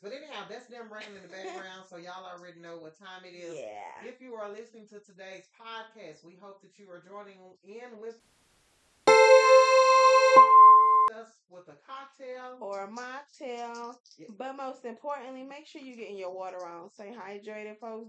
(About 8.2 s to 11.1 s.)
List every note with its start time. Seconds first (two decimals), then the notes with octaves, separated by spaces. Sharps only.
9.07 A4 C5
10.36 C6